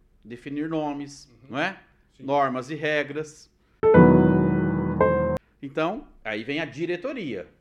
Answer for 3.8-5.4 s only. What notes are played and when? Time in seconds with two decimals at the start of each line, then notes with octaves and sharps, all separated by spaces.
3.83 A4
3.94 E1 E2 D#3 F#3 B4
5.01 C5